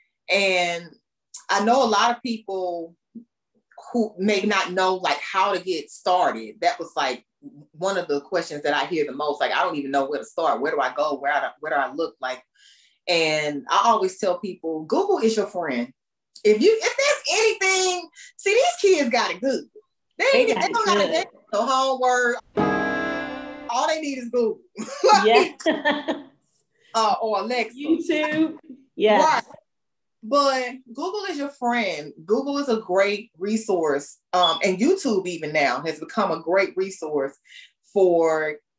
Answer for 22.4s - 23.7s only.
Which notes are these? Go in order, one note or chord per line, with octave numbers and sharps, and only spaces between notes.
C2 D#3 C4 D4 E4 G#4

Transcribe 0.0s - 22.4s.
And I know a lot of people who may not know like how to get started. That was like one of the questions that I hear the most. Like, I don't even know where to start. Where do I go? Where do, where do I look like? And I always tell people, Google is your friend. If you if there's anything, see these kids got it good. They, they, they don't got to no homework.